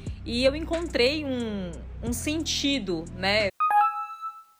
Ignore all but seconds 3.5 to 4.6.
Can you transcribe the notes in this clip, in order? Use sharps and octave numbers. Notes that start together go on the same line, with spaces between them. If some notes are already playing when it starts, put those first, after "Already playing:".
D#6
G#5
E6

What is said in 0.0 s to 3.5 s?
E eu encontrei um, um sentido, né?